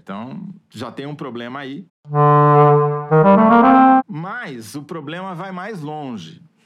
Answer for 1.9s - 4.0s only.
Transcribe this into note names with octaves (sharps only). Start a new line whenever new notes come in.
D3
D#3
G3
A3
A#3
C4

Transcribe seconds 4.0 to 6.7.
Mas o problema vai mais longe